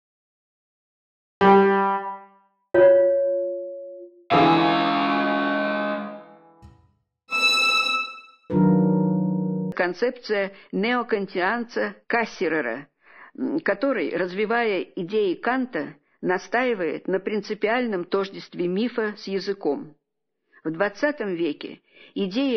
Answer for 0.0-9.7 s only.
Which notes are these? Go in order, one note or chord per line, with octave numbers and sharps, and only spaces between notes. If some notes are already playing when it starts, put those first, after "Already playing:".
G3
F4 C#5
D3 E3 G#3 G#4 F5
E6
D#3 F#3 D4 F4 A#4 B4